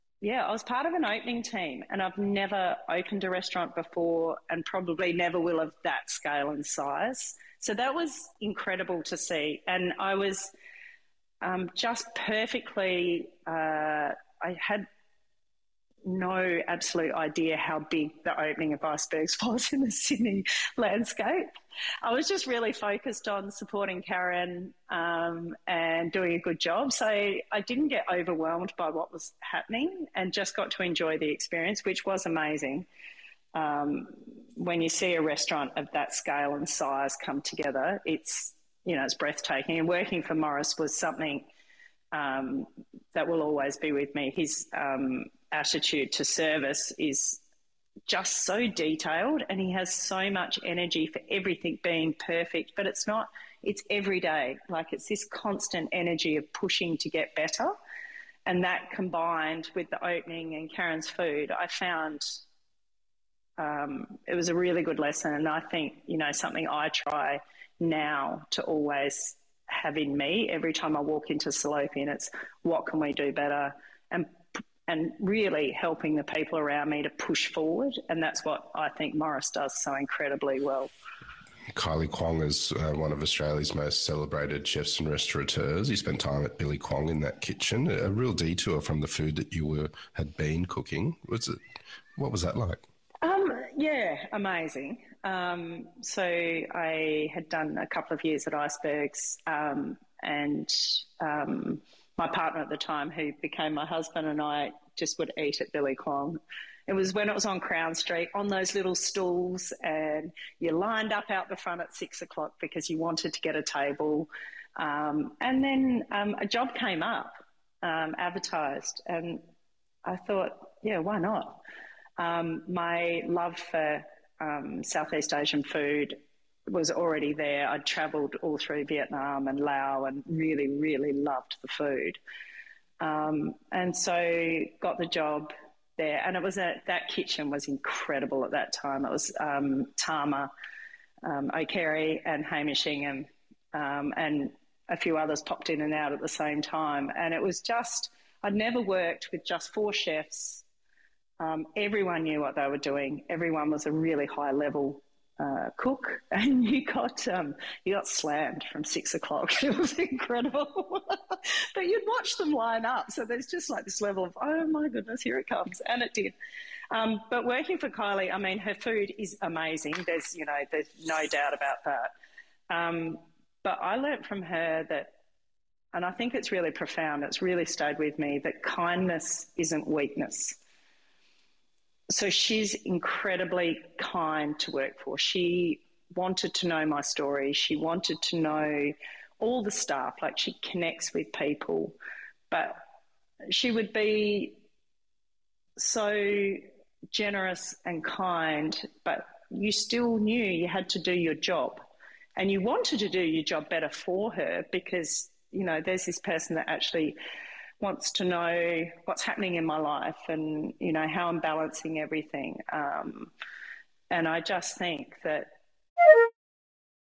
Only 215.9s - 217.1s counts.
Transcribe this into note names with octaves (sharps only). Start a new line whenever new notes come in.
F5
D#5
A#4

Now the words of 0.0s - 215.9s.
yeah, I was part of an opening team and I've never opened a restaurant before and probably never will of that scale and size. So that was incredible to see. And I was um, just perfectly, uh, I had no absolute idea how big the opening of icebergs was in the Sydney landscape. I was just really focused on supporting Karen um, and doing a good job. So I didn't get overwhelmed by what was happening and just got to enjoy the experience, which was amazing. Um, when you see a restaurant of that scale and size come together, it's you know it's breathtaking. And working for Maurice was something um, that will always be with me. His um, attitude to service is just so detailed and he has so much energy for everything being perfect but it's not it's every day. Like it's this constant energy of pushing to get better. And that combined with the opening and karen's food i found um, it was a really good lesson. And i think you know something i try now to always have in me every time i walk into salopian it's what can we do better and and really helping the people around me to push forward. And that's what I think Maurice does so incredibly well. Kylie Kwong is uh, one of Australia's most celebrated chefs and restaurateurs. You spent time at Billy Kwong in that kitchen. A real detour from the food that you were had been cooking. Was it? What was that like? Um, yeah, amazing. Um, so I had done a couple of years at Icebergs, um, and um, my partner at the time, who became my husband, and I just would eat at Billy Kwong. It was when it was on Crown Street on those little stools, and you lined up out the front at six o'clock because you wanted to get a table. Um, and then um, a job came up, advertised, and I thought, yeah, why not? Um, my love for um, Southeast Asian food was already there. I'd travelled all through Vietnam and Laos and really, really loved the food. Um, and so got the job there. And it was a, that kitchen was incredible at that time. It was um, Tama, um, O'Kerry, and Hamish Ingham, um, and a few others popped in and out at the same time. And it was just, I'd never worked with just four chefs. Um, everyone knew what they were doing. Everyone was a really high level uh, cook, and you got um, you got slammed from six o'clock. It was incredible, but you'd watch them line up. So there's just like this level of oh my goodness, here it comes, and it did. Um, but working for Kylie, I mean, her food is amazing. There's you know there's no doubt about that. Um, but I learnt from her that, and I think it's really profound. It's really stayed with me that kindness isn't weakness so she's incredibly kind to work for. She wanted to know my story. She wanted to know all the stuff. Like she connects with people, but she would be so generous and kind, but you still knew you had to do your job. And you wanted to do your job better for her because, you know, there's this person that actually wants to know what's happening in my life and you know how I'm balancing everything. Um, and I just think that